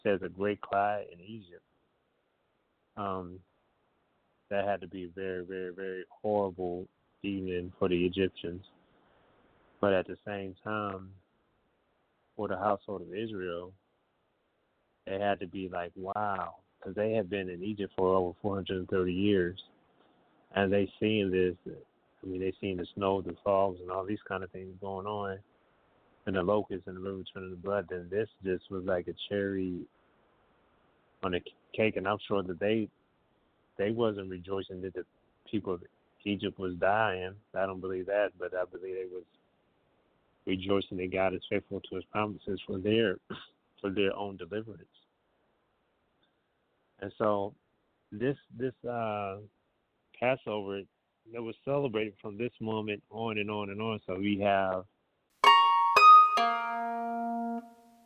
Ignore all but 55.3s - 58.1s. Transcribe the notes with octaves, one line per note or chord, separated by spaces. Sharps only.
A#5 C#6
D#6
A#3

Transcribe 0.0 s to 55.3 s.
says a great cry in Egypt. Um, that had to be a very, very, very horrible evening for the Egyptians. But at the same time, for the household of Israel, it had to be like, wow, because they had been in Egypt for over 430 years, and they seen this. I mean, they seen the snow, the fogs, and all these kind of things going on, and the locusts and the river turning to blood. Then this just was like a cherry on the cake, and I'm sure that they they wasn't rejoicing that the people of Egypt was dying. I don't believe that, but I believe they was rejoicing that God is faithful to His promises for their for their own deliverance. And so, this this uh, Passover that was celebrated from this moment on and on and on. So we have